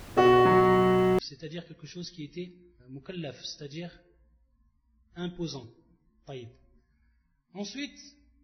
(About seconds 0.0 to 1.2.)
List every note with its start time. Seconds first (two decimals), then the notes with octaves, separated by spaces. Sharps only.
0.17 B2 F#4
0.45 F#3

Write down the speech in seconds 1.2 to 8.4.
c'est-à-dire quelque chose qui était euh, mukallaf, c'est-à-dire imposant. Ensuite,